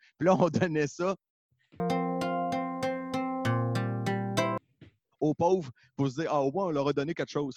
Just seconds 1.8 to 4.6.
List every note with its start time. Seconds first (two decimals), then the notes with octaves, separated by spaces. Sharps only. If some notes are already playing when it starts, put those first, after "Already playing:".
Already playing: F3 A#4
1.90 C4
2.21 F4
2.52 C4
2.83 C4
3.14 C4
3.45 A#2
3.75 G3
4.06 G3
4.37 E4 C5